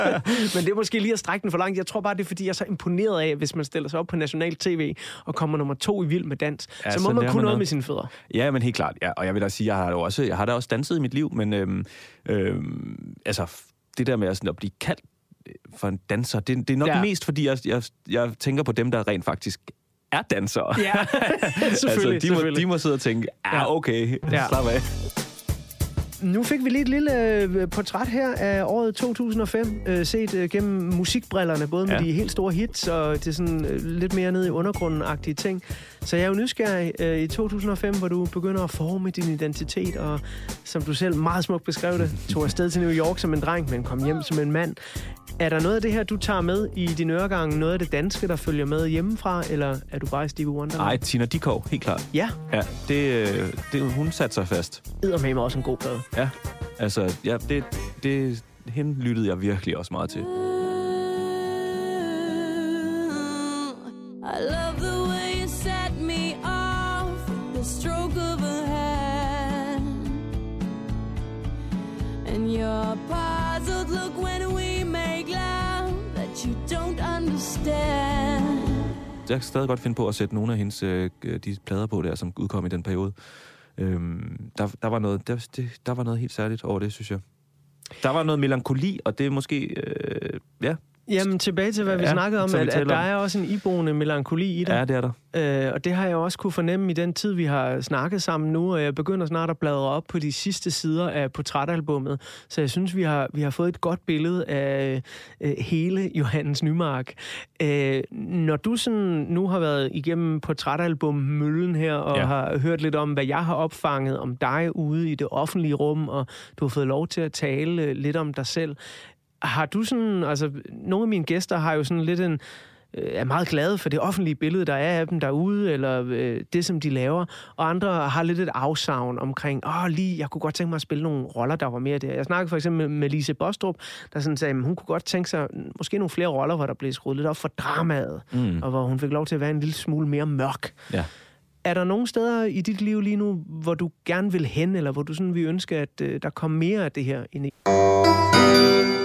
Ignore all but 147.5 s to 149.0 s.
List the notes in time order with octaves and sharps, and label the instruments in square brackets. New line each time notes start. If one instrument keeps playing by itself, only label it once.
[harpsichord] G2
E4
[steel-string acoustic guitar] G3 B3 [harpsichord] F#5 A#5 D#6
[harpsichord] D6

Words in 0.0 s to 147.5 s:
Men det er måske lige at strække den for langt. Jeg tror bare, det er, fordi jeg er så imponeret af, hvis man stiller sig op på national tv og kommer nummer to i Vild med Dans, Ja, så må sådan man kunne noget noget. med sine fødder. Ja, men helt klart. Ja. Og jeg vil da sige, jeg har, da også, jeg har da også danset i mit liv, men øhm, øhm, altså, det der med at, sådan, at blive kaldt øh, for en danser, det, det er nok Ja. mest, fordi jeg, jeg, jeg tænker på dem, der rent faktisk er dansere. Ja, selvfølgelig. altså, de, må, selvfølgelig. de må sidde og tænke, ja, okay, ja. slap af. Nu fik vi lige et lille øh, portræt her af året 2005, øh, set øh, gennem musikbrillerne, både med Ja. de helt store hits og det sådan lidt mere ned i undergrunden-agtige ting. Så jeg er jo nysgerrig i 2005, hvor du begynder at forme din identitet, og som du selv meget smukt beskrev det, tog afsted til New York som en dreng, men kom hjem som en mand. Er der noget af det her, du tager med i din øregang, noget af det danske, der følger med hjemmefra, eller er du bare i Stevie Wonder? Nej, Tina Dikov, helt klart. Ja, Ja, det, det, hun satte sig fast. med også en god plade. Ja, altså, ja, det, det, hende lyttede jeg virkelig også meget til. I love the way you set me off, the stroke of a hand, and your puzzled look when we make love that you don't understand. Jeg kan stadig godt finde på at sætte nogle af hendes øh, de plader på der, som udkom i den periode. Øhm, der, der, var noget, der, det, der var noget helt særligt over det, synes jeg. Der var noget melankoli, og det er måske... Øh, ja, Jamen, tilbage til, hvad vi Ja, snakkede om, at, at der er også en iboende melankoli i det. ja, det er der. Øh, og det har jeg også kunne fornemme i den tid, vi har snakket sammen nu, og jeg begynder snart at bladre op på de sidste sider af portrætalbummet. Så jeg synes, vi har, vi har fået et godt billede af øh, hele Johannes Nymark. Øh, når du sådan nu har været igennem portrætalbum-møllen her, og Ja. ja. har hørt lidt om, hvad jeg har opfanget om dig ude i det offentlige rum, og du har fået lov til at tale øh, lidt om dig selv, har du sådan, altså nogle af mine gæster har jo sådan lidt en, øh, er meget glade for det offentlige billede, der er af dem derude, eller øh, det, som de laver. Og andre har lidt et afsavn omkring, åh, lige, jeg kunne godt tænke mig at spille nogle roller, der var mere der. Jeg snakkede for eksempel med Lise Bostrup, der sådan sagde, at hun kunne godt tænke sig måske nogle flere roller, hvor der blev skruet lidt op for dramaet, mm. og hvor hun fik lov til at være en lille smule mere mørk. Ja. Er der nogle steder i dit liv lige nu, hvor du gerne vil hen, eller hvor du sådan vil ønske, at øh, der kom mere af det her ind i